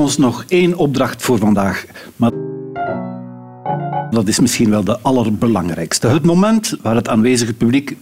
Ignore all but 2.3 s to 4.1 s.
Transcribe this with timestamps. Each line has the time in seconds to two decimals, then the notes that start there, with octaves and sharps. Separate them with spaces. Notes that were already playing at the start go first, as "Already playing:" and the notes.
Already playing: C3 D#3 G#3
2.76 F5
2.86 B2 F#3 E5
3.65 D3 F3 G#3 F#5
3.80 F5
3.93 F#5